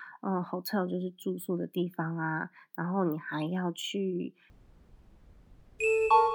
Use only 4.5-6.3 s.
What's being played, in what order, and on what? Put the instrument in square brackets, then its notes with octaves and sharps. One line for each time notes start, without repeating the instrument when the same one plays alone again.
[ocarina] A4 [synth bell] D#7 E7
[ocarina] A#4 [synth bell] A5 C#6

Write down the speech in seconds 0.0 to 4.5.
嗯，hotel 就是住宿的地方啊，然后你还要去